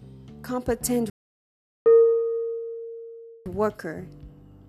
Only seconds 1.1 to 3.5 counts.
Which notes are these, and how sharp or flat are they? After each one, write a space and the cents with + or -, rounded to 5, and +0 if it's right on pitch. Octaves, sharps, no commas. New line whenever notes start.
A#4 -25